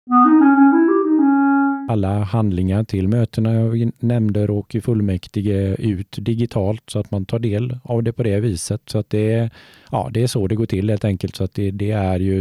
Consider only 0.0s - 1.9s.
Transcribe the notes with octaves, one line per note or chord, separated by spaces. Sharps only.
B3
D#4
C#4
C#4
E4
G4
D#4
C#4